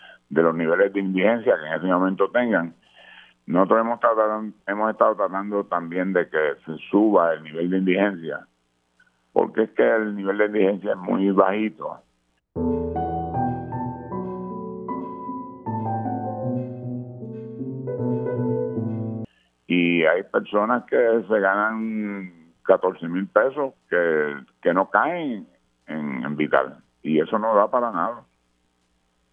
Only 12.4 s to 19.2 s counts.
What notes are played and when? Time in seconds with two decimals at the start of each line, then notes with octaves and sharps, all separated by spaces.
12.56 E2 A4
12.94 E3 F#5
13.34 B2 G5
13.72 B2 A5
14.11 F#3 B5
14.49 A3
14.88 C4 B5
15.27 C4
15.66 A2 A5
15.85 G5
16.04 C4 F#5
16.24 C5
16.43 B2
16.82 B2
17.20 A3
17.59 C3
17.87 B4
17.98 B2 A4
18.26 B4
18.36 B2 A4
18.76 A2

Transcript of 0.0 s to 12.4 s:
los niveles de indigencia que en ese momento tengan. Nosotros hemos, tratado, hemos estado tratando también de que se suba el nivel de indigencia, porque es que el nivel de indigencia es muy bajito